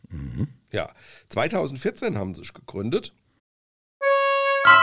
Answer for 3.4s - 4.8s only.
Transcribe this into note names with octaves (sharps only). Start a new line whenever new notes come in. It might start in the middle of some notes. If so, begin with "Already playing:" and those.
C#5
E5 C6 F6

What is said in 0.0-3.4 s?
Mhm. Ja, 2014 haben sie sich gegründet